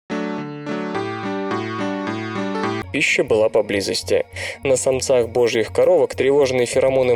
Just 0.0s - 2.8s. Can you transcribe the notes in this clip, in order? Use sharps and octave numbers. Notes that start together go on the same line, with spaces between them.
F#3 A3 D4
D3
F#3 A3 D4
A2 G4
G3 D4
A2 F#4
G3 D4
A2
G3 D4
A4
A2 G4